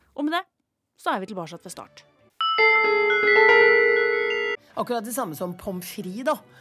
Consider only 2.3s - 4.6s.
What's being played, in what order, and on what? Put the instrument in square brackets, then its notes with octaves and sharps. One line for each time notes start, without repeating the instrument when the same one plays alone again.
[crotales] E6
[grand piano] A4 [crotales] C7
[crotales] E6
[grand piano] G#4
[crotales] C7
F#6
[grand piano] G#4
[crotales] B6
[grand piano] A4
[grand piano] A#4 [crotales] B6
[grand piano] A4 [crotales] F#6
[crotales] F#6
F#6
C#7
F7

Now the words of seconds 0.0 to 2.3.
Og med det så er vi tilbake til start.